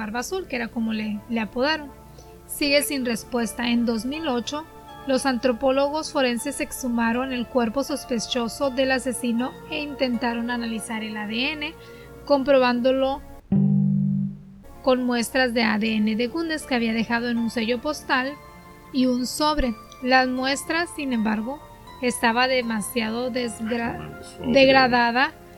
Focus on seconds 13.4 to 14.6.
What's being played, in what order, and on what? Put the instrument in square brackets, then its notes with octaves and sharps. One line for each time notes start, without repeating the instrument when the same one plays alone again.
[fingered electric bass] D3 G3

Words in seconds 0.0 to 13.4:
barba azul, que era como le, le apodaron. Sigue sin respuesta. En 2008, los antropólogos forenses exhumaron el cuerpo sospechoso del asesino e intentaron analizar el ADN, comprobándolo